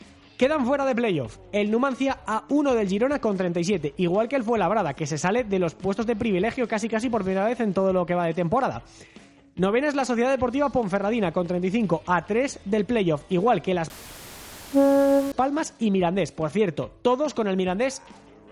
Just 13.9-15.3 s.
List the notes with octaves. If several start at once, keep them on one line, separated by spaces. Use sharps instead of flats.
C#4